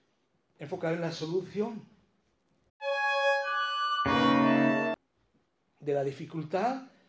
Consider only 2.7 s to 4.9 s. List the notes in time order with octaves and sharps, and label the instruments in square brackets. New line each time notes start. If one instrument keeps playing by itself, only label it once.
[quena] C#5 [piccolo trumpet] G#5
[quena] D6 [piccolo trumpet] F#6
[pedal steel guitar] C#3 A#3 D#4 [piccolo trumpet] B4 [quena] C#6
[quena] E5 [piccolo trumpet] A5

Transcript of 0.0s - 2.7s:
Enfocar en la solución